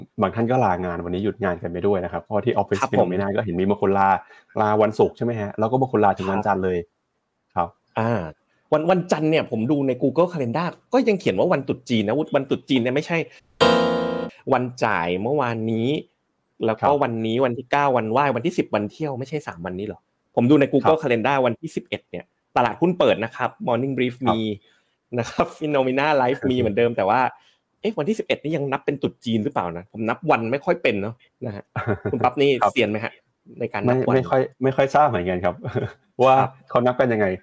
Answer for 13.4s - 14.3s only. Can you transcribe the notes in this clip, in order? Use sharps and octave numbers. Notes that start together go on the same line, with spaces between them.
F2 E3 F3 A#3 D#4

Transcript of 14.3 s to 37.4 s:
วันจ่ายเมื่อวานนี้แล้วก็ครับวันนี้วันที่เก้าวันไหว้วันที่สิบวันเที่ยวไม่ใช่สามวันนี้หรอ ผมดูใน Google Calendar วันที่สิบเอ็ดเนี่ย ตลาดหุ้นเปิดนะครับ Morning Brief มี นะครับฟิโนเมนาไลฟ์มีเหมือนเดิมแต่ว่าเอ๊ะวันที่สิบเอ็ดนี่ยังนับเป็นตรุษจีนหรือเปล่านะผมนับวันไม่ค่อยเป็นเนาะนะฮะคุณปั๊บนี่ครับเซียนไหมฮะในการนัไม่บวันไม่ค่อยไม่ค่อยทราบเหมือนกันครับว่าครับเขานับกันยังไง